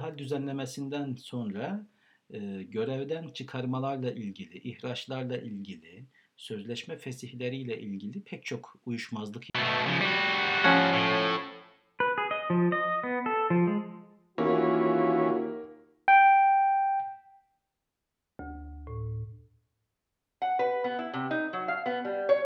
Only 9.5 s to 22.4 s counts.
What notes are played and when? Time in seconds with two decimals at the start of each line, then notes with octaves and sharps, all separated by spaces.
9.55 B2 A3
9.87 C#3 F3
10.01 G3 F#4
10.64 F3 C#4 F#5
10.93 A2
12.00 B4
12.18 G#4
12.31 D#5
12.50 F3
12.72 D#5
13.03 B3
13.26 A4
13.50 F3
13.67 G#3
14.38 D#2 E3 A#3 C#4 F4 F#4
16.08 G5
18.39 D2
18.87 A2
20.42 F#5
20.59 B4
20.84 B3
20.99 E4
21.13 C3
21.31 D#4
21.53 F#3
21.68 F5
21.86 B3
22.05 G3
22.29 C#5